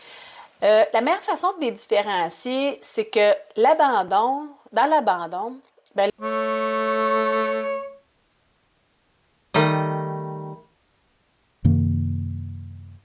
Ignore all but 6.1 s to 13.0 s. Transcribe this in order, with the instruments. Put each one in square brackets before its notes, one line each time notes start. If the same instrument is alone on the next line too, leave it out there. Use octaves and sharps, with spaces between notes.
[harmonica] A3 C#5
[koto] D#3 G3 A3 D#5
[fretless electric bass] F#2 C3 D#3 A#3